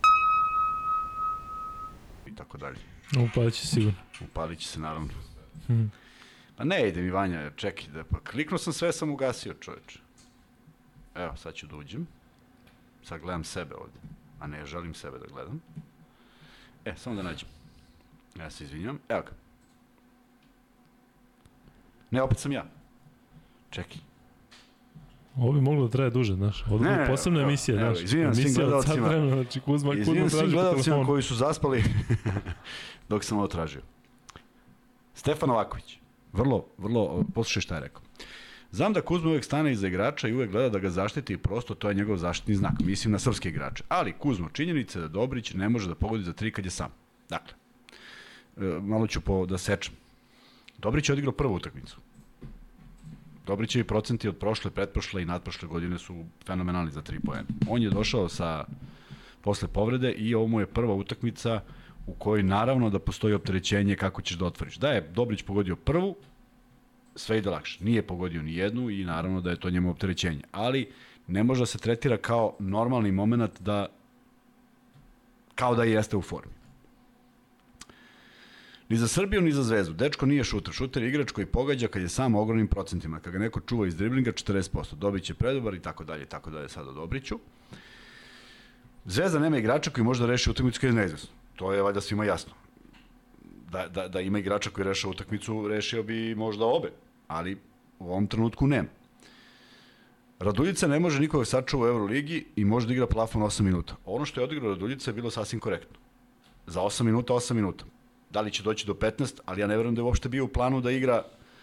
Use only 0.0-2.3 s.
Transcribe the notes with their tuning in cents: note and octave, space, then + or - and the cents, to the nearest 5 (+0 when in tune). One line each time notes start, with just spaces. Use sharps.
D#6 +40